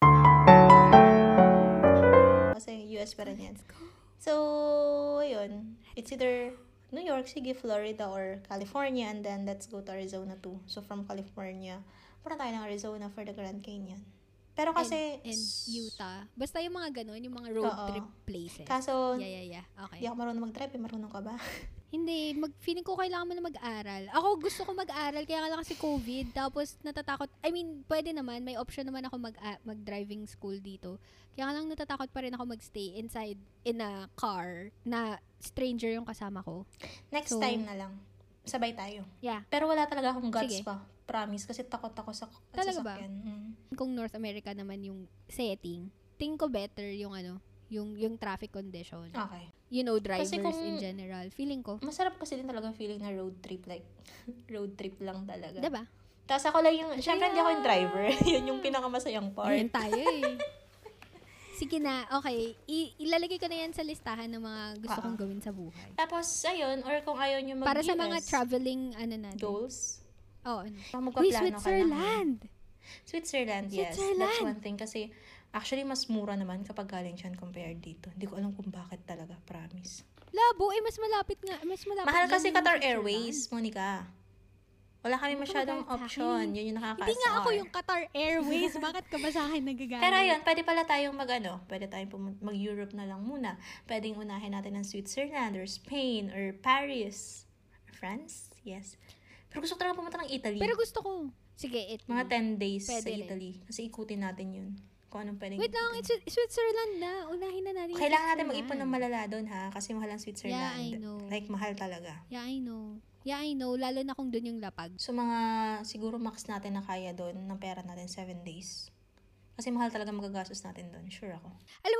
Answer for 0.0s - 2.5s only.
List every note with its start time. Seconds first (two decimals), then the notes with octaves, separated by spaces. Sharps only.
0.02 D2 C6
0.25 B5
0.47 F#3 A5
0.70 B5
0.92 A3 G5
1.38 F#3 F#5
1.83 F#2 D5
2.02 B4
2.13 C5